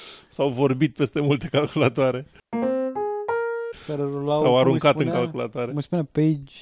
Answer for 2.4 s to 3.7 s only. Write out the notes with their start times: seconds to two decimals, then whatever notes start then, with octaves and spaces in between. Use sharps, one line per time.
2.53 A#3
2.62 C4
2.95 G#4
3.28 A#4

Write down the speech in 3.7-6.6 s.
Care rulau, s-au aruncat spunea, în calculatoare. Cum spunea Page...